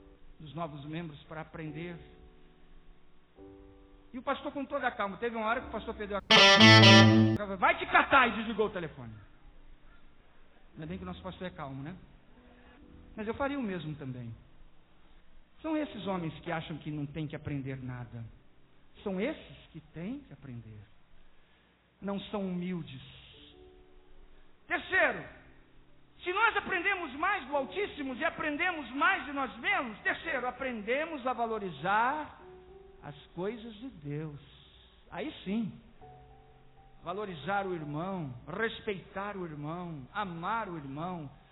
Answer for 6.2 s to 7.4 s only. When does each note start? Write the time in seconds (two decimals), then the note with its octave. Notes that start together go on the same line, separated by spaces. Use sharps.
6.31 A3
6.37 G3
6.60 A2 A3
6.82 G3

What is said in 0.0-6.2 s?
dos novos membros para aprender. E o pastor com toda a calma, teve uma hora que o pastor perdeu a